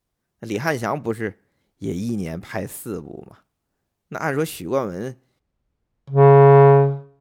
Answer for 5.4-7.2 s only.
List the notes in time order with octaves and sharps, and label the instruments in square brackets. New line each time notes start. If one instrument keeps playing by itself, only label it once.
[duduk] C#3